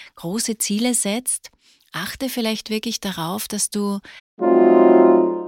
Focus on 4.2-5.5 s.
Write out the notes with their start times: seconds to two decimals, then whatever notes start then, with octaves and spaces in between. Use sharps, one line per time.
4.41 F#3 G3 A3 C4 D#4 F4